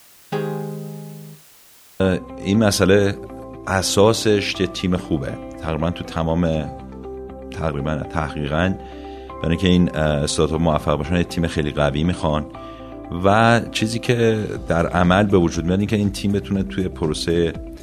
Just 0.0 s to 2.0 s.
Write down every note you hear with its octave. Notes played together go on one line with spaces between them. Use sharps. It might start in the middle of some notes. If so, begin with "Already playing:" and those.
D#3 G#3 G4 G#4 C5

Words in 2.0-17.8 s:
این مسئله اساسش یه تیم خوبه. تقریبا تو تمام تقریبا تحقیقا برای که این استارتاپ موفق باشن تیم خیلی قوی می‌خوان. و چیزی که در عمل به وجود میاد این که این تیم بتونه توی پروسه